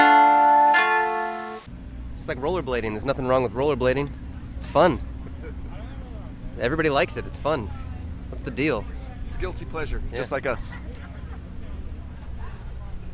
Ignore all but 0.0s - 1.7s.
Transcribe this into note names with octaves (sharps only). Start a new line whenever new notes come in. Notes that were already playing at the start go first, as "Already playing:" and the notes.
Already playing: A3 D4 F4 F#5
A3 D4 F4